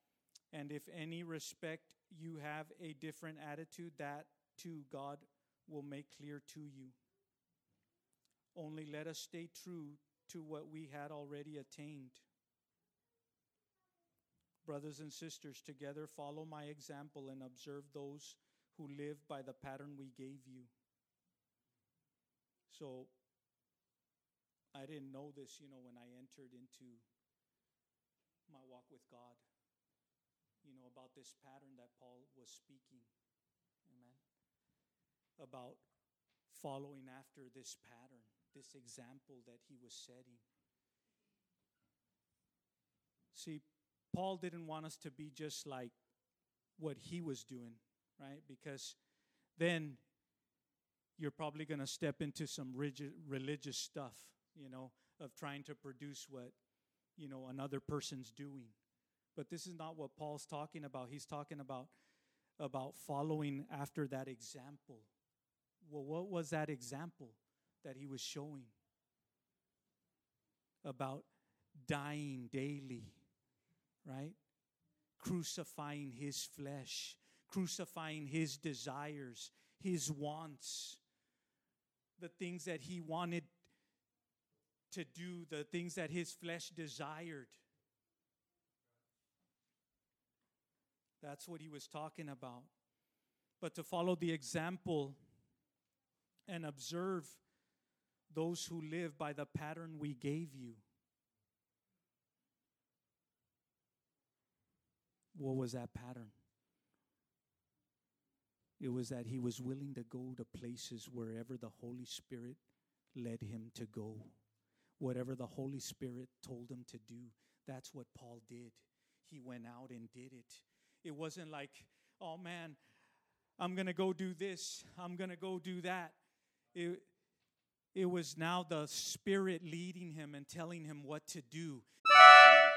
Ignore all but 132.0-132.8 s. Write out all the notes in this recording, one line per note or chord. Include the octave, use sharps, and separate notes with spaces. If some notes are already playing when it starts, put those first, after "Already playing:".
D5 E5 F#5 E6